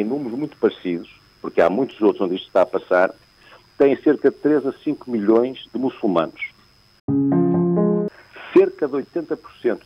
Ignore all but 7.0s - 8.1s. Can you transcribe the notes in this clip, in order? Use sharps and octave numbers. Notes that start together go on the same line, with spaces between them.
C#3
F3
F3
G#3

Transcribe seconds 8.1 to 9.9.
Cerca de 80%